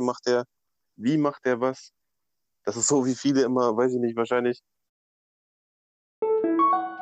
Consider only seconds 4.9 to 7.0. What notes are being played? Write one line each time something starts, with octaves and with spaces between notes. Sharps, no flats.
A4
E4
C#6
F#5